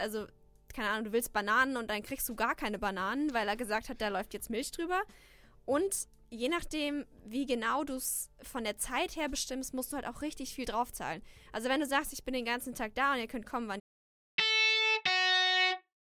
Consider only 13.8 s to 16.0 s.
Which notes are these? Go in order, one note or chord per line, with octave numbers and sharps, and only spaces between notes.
A4
F#4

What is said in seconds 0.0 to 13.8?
Also, keine Ahnung, du willst Bananen und dann kriegst du gar keine Bananen, weil er gesagt hat, da läuft jetzt Milch drüber. Und je nachdem, wie genau du es von der Zeit her bestimmst, musst du halt auch richtig viel draufzahlen. Also wenn du sagst, ich bin den ganzen Tag da und ihr könnt kommen, wann